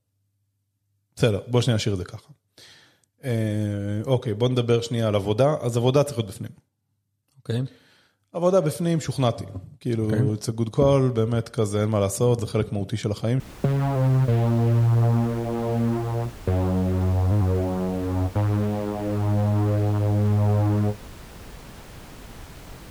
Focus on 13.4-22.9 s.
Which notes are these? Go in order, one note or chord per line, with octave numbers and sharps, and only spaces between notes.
C#3
C3
A#2
F#2
G#2
F#2
G#2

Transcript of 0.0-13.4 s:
בסדר, בוא שנייה נשאיר את זה ככה. אה, אוקיי, בוא נדבר שנייה על עבודה. אז עבודה צריך להיות בפנים. אוקיי. עבודה בפנים, שוכנעתי. כאילו, it's a good call, באמת כזה, אין מה לעשות, זה חלק מהותי של החיים